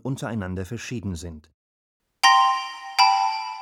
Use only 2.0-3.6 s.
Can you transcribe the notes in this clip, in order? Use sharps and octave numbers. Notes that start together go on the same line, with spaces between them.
G5 A#5 C6 A#6
G5 A5 B5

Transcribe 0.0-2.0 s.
untereinander verschieden sind,